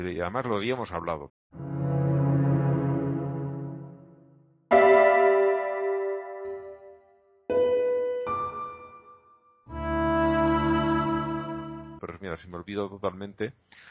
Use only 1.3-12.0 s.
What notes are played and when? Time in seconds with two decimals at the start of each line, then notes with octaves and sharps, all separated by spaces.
1.54 F2 C#3 E3
4.71 G4 D5 E5 F5 B5
7.50 B4
8.27 D6
9.70 D2 E4